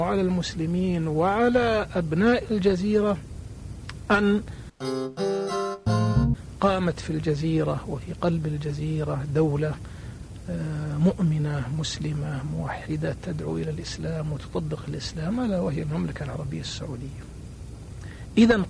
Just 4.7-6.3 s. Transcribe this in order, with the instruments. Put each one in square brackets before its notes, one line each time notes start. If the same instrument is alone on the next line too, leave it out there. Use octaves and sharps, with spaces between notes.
[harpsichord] C3 G#4
E3 G3
G3 F4 E5
[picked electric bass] A2 [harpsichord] F3 G#3 F4
[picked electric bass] B1 C#3 A#3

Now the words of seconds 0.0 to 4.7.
وعلى المسلمين وعلى أبناء الجزيرة أن